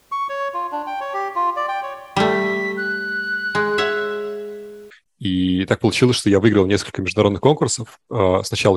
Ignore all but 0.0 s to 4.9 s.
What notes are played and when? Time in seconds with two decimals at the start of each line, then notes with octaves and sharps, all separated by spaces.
0.12 C#6
0.29 C#5
0.54 F4
0.72 D4
0.87 G5
1.01 C#5
1.14 G4
1.36 F4
1.56 D5
1.69 G5
1.83 C#5
2.16 G3 A3 B6
2.77 F#6
3.55 G#3
3.78 C#5 E5 F#5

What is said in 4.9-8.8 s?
и так получилось, что я выиграл несколько международных конкурсов. Э, сначала